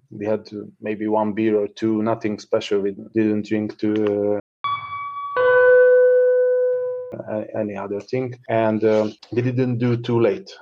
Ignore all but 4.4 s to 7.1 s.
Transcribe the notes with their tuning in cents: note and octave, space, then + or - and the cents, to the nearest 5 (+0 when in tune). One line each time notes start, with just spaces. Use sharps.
C#6 +45
B4 +25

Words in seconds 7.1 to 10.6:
any other thing, and we didn't do too late.